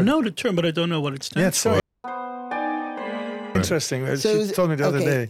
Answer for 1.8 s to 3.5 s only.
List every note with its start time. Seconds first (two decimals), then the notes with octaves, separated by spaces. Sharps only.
2.04 B3 C5
2.51 D#4 D5 G5 G#5
2.97 G#3 A#3 C5 B5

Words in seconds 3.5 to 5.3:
interesting. So she was- told me the other day.